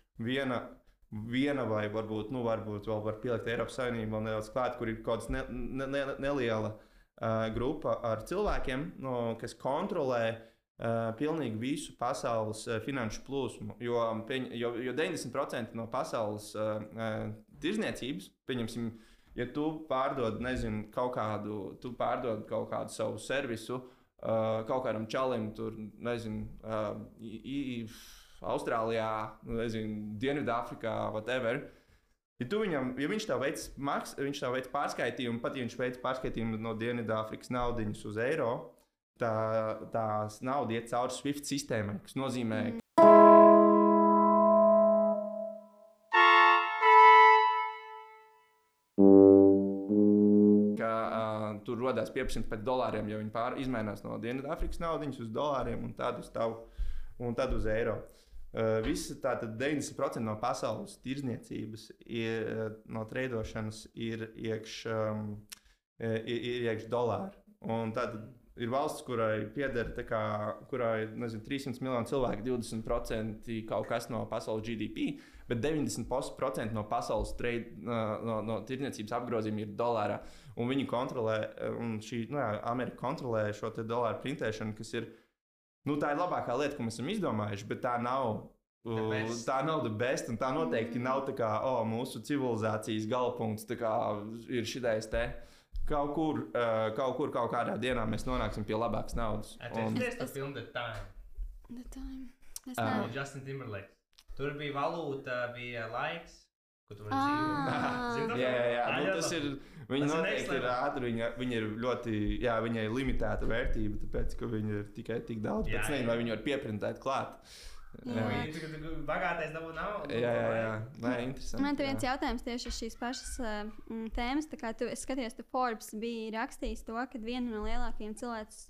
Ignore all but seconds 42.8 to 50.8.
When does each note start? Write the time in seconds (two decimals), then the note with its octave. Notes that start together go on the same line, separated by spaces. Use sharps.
42.98 G#3 E4
46.13 F4 A4 A5 A#5 C#6
46.81 A4 B5
48.99 G2
49.90 G#2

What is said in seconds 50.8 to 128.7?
ka uh, tur rodas pieprasījums pēc dolāriem, jo viņi pār, izmainās no Dienvidāfrikas naudas uz dolāriem un tad uz tavu un tad uz eiro. Uh, Visa tātad 90% no pasaules tirzniecības, ir, no treidošanas ir iekšā um, ir iekšā dolāri. Un tad ir valsts, kurai pieder, kā, kurai nezinu, 300 miljoni cilvēku, 20% kaut kas no pasaules GDP, bet 90% no pasaules trade, no, no tirdzniecības apgrozījuma ir dolārā. Un viņi kontrolē, un šī nu, jā, Amerika kontrolē šo dolāru printēšanu, kas ir. Nu, tā ir labākā lieta, ko mēs esam izdomājuši, bet tā nav Tā nav tā best, un tā noteikti nav tā kā oh, mūsu civilizācijas galapunkts. Ir šis te kaut kur, uh, kaut kur, kaut kādā dienā mēs nonāksim pie labākas naudas. Un... Tas ir filmas The Time. The time. Es Uh, nezinu. Justin Timberlake. Tur bija valūta, bija laiks, ko tu vari Ah. Jā, jā, jā. Ah, Nu, jā, tas to- ir. Viņa Tas ir noteikti ir ātri. Viņa, viņa ir ļoti, jā, viņai ir limitēta vērtība, tāpēc, ka viņa ir tikai tik daudz. Jā, Pēc nezinu, vai viņu var pieprintēt klāt. Jā. Bagātais dabū naudu. Jā, jā, jā. Nē, interesanti. Man te viens jā. jautājums tieši uz šīs pašas mm, tēmas. Tā kā tu es skatījos, tu Forbes bija rakstījis to, ka viena no lielākajiem cilvēks,